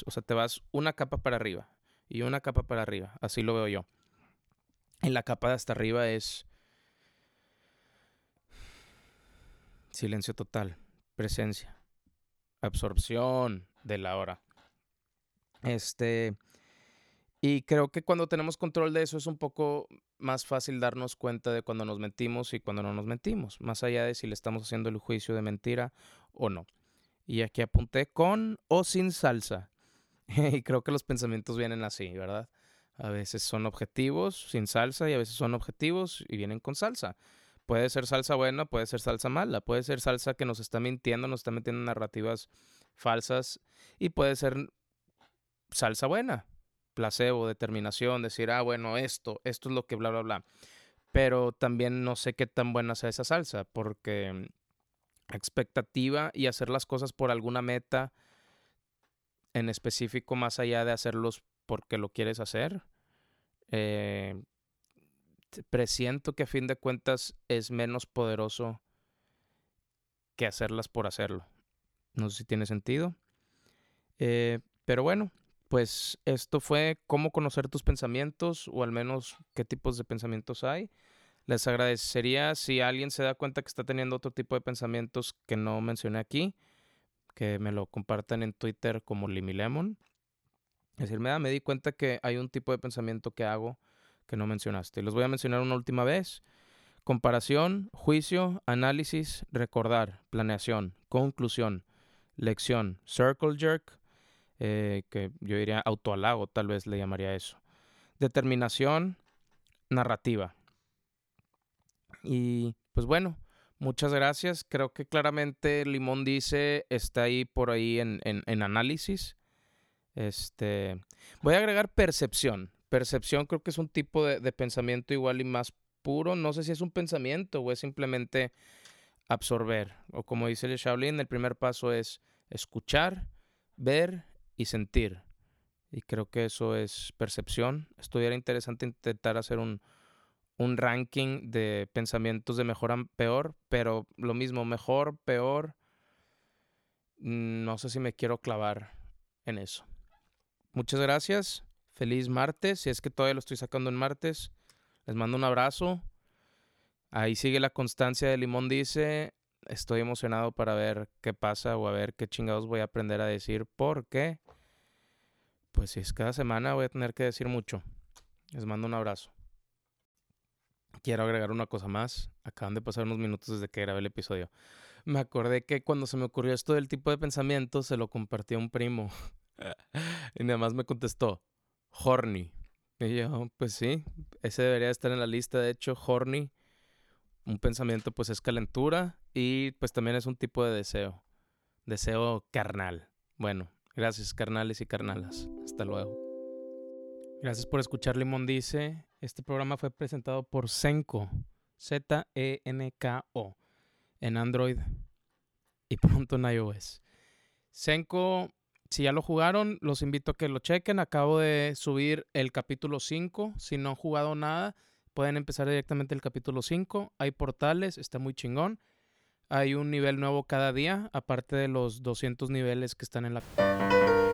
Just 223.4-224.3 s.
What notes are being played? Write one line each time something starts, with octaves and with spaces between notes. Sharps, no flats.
G2 D5
G2
B4
G2
A#4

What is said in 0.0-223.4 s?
O sea, te vas una capa para arriba y una capa para arriba. Así lo veo yo. En la capa de hasta arriba es silencio total, presencia, absorción de la hora. Este, y creo que cuando tenemos control de eso es un poco más fácil darnos cuenta de cuando nos mentimos y cuando no nos mentimos, más allá de si le estamos haciendo el juicio de mentira o no. Y aquí apunté con o sin salsa. y creo que los pensamientos vienen así, ¿verdad? A veces son objetivos sin salsa y a veces son objetivos y vienen con salsa. Puede ser salsa buena, puede ser salsa mala, puede ser salsa que nos está mintiendo, nos está metiendo narrativas falsas y puede ser salsa buena, placebo, determinación, decir, ah, bueno, esto, esto es lo que bla, bla, bla. Pero también no sé qué tan buena sea esa salsa, porque expectativa y hacer las cosas por alguna meta en específico más allá de hacerlos porque lo quieres hacer. Eh, presiento que a fin de cuentas es menos poderoso que hacerlas por hacerlo. No sé si tiene sentido. Eh, pero bueno, pues esto fue cómo conocer tus pensamientos o al menos qué tipos de pensamientos hay. Les agradecería si alguien se da cuenta que está teniendo otro tipo de pensamientos que no mencioné aquí, que me lo compartan en Twitter como Limilemon. Es decir, me, da, me di cuenta que hay un tipo de pensamiento que hago que no mencionaste. Los voy a mencionar una última vez. Comparación, juicio, análisis, recordar, planeación, conclusión, lección, circle jerk, eh, que yo diría autoalago, tal vez le llamaría eso. Determinación, narrativa. Y pues bueno, muchas gracias. Creo que claramente Limón dice está ahí por ahí en, en análisis. Este, voy a agregar percepción. Percepción creo que es un tipo de, pensamiento igual y más puro. No sé si es un pensamiento o es simplemente absorber. O como dice el Shaolin, el primer paso es escuchar, ver y sentir. Y creo que eso es percepción. Estuviera interesante intentar hacer un, un ranking de pensamientos de mejor a peor, pero lo mismo, mejor, peor. Mm, no sé si me quiero clavar en eso. Muchas gracias. Feliz martes. Si es que todavía lo estoy sacando en martes. Les mando un abrazo. Ahí sigue la constancia de Limón dice, estoy emocionado para ver qué pasa o a ver qué chingados voy a aprender a decir porque pues si es cada semana voy a tener que decir mucho. Les mando un abrazo. Quiero agregar una cosa más. Acaban de pasar unos minutos desde que grabé el episodio. Me acordé que cuando se me ocurrió esto del tipo de pensamiento, se lo compartí a un primo. y nada más me contestó, horny. Y yo, pues sí, ese debería estar en la lista. De hecho, horny un pensamiento pues es calentura y pues también es un tipo de deseo, deseo carnal. Bueno, gracias carnales y carnalas. Hasta luego. Gracias por escuchar Limón Dice. Este programa fue presentado por Zenko, Z-E-N-K-O, en Android y pronto en iOS. Zenko, si ya lo jugaron, los invito a que lo chequen. Acabo de subir el capítulo 5. Si no han jugado nada, Pueden empezar directamente el capítulo 5. Hay portales, está muy chingón. Hay un nivel nuevo cada día, aparte de los 200 niveles que están en la